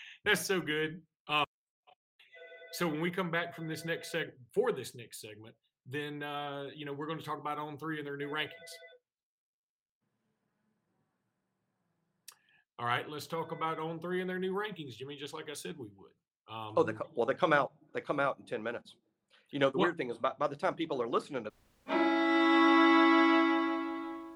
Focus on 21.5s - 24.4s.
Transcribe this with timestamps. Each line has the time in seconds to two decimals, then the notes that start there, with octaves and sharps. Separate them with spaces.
21.89 C#4 E4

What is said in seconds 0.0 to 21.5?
That's so good. Um, so when we come back from this next seg for this next segment, then uh, you know we're going to talk about on three and their new rankings. All right, let's talk about on three and their new rankings, Jimmy. Just like I said, we would. Um, Oh, they co- well, they come out. They come out in ten minutes. You know, the Well- weird thing is, by, by the time people are listening to